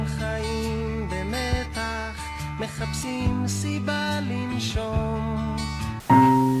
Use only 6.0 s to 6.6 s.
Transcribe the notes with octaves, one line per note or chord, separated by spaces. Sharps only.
C3 A#5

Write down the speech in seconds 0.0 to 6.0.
חיים במתח מחפשים סיבה לנשום.